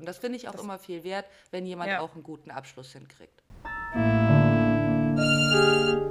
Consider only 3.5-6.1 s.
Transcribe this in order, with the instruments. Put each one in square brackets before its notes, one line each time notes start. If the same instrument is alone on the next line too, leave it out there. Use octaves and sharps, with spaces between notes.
[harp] A#5 E6 A6
[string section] A1 [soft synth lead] A#3 [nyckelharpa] E4
[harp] D3
[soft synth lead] A#3
[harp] D#5 [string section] F6
[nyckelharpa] G4 G#4